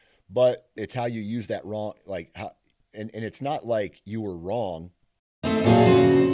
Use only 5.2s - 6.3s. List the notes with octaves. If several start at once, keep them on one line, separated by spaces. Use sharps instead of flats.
A3 C4 D#4
E2 A#2 F#3 D4 G#4 F5
C#3 C4 F#4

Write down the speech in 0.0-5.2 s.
but it's how you use that wrong like how and, and it's not like you were wrong